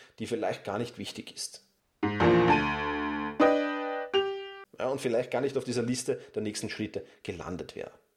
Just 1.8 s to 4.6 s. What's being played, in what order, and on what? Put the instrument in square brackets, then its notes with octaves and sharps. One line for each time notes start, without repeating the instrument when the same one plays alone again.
[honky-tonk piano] G#2
A#1 E2 A#2 F3
D2 A5 D#7
D4 B4 D#5 G5
G4 F7